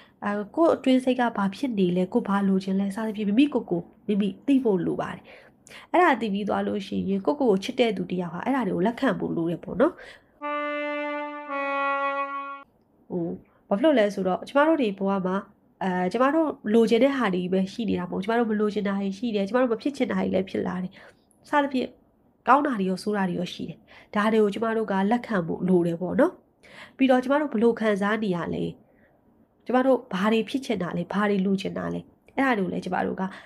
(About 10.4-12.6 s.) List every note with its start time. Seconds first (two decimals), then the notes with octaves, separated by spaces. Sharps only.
10.43 D4
11.49 C#4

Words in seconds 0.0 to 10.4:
အဲကိုအတွင်းစိတ်ကဘာဖြစ်နေလဲကိုဘာလိုချင်လဲစသဖြင့်မိမိကိုကိုမိမိသိဖို့လိုပါတယ်အဲ့ဒါသိပြီးသွားလို့ရှိရင်ကိုကိုကိုချစ်တဲ့သူတယောက်ဟာအဲ့ဒါတွေကိုလက်ခံဖို့လိုတယ်ပေါ့နော်